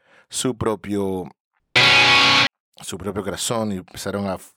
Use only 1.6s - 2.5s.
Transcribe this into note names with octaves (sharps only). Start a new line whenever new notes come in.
B2 C#4